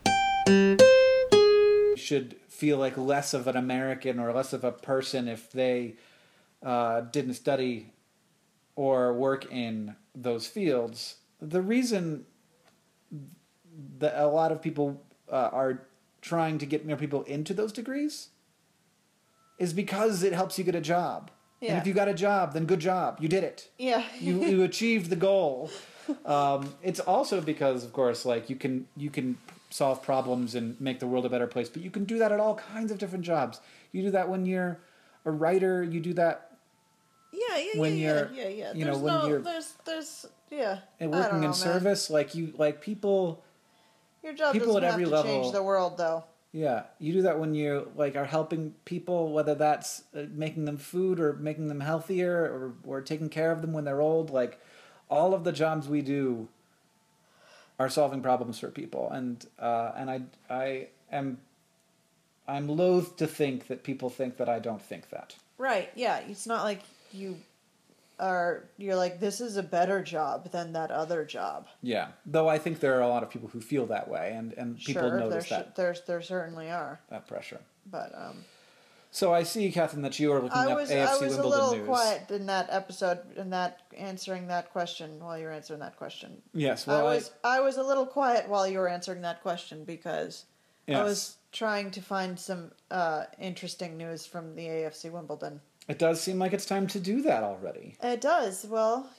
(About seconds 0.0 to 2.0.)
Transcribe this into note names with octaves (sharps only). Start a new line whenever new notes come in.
G5
G3
C5
G#4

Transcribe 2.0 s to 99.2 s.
should feel like less of an American or less of a person if they uh, didn't study or work in those fields. The reason that a lot of people uh, are trying to get more people into those degrees is because it helps you get a job. Yeah. And if you got a job, then good job. You did it. yeah. You you achieved the goal. Um, it's also because, of course, like you can you can solve problems and make the world a better place, but you can do that at all kinds of different jobs. You do that when you're a writer. You do that Yeah, yeah, when yeah, you're- yeah, yeah. you know, There's when no, you're- there's, there's, yeah. and working know, in man. service. Like you like people. Your job people doesn't at have every to level- change the world, though. Yeah, you do that when you like are helping people, whether that's uh, making them food or making them healthier or or taking care of them when they're old. Like all of the jobs we do are solving problems for people, and uh, and I I am I'm loath to think that people think that I don't think that. Right. Yeah. It's not like you are. You're like this is a better job than that other job. Yeah, though I think there are a lot of people who feel that way, and and people sure, there notice sh- that there's there certainly are, that pressure. but um, So I see, Katherine, that you are looking I up was AFC I was a Wimbledon little news. quiet in that episode in that answering that question while you were answering that question. Yes, well, I was I, was a little quiet while you were answering that question because I was trying to find some uh, interesting news from the AFC Wimbledon. it does seem like it's time to do that already. It does. Well,